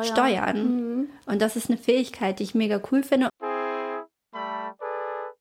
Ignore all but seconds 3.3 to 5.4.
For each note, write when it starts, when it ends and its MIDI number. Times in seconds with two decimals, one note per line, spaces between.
3.41 3.99 60
3.41 3.99 64
3.41 3.99 68
4.34 4.67 55
4.34 4.67 57
4.34 4.67 69
4.34 4.67 83
4.81 5.28 68
4.81 5.28 69
4.81 5.28 71
4.81 5.28 74